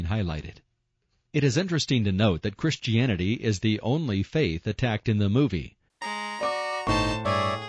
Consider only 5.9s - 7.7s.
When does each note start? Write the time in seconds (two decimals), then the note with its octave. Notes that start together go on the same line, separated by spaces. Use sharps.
6.02 G#3 A#5
6.41 F#4 D5 D6
6.87 G1 A2 D#4 C5 A5 C#6
7.25 G2 G#4 C#5 D5 E5